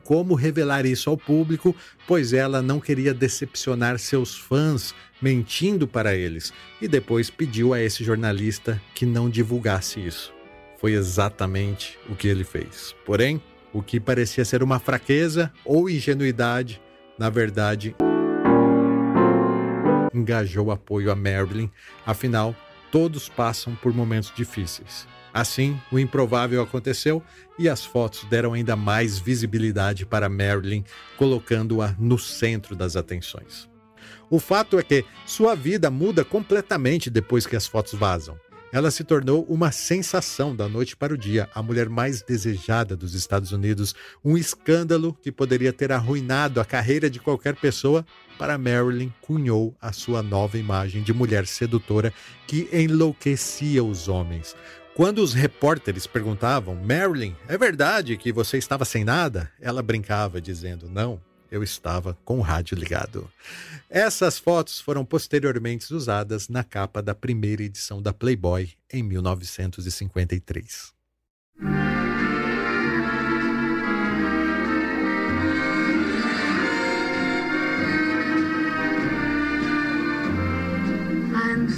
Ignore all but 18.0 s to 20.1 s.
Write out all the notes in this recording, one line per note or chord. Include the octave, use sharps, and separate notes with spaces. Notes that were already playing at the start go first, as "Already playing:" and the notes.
Already playing: E3 A3 D4 F#4
A#2 G3 A#3 C#4
A#2 F#3 A3 C4 F4
D3 G3 B3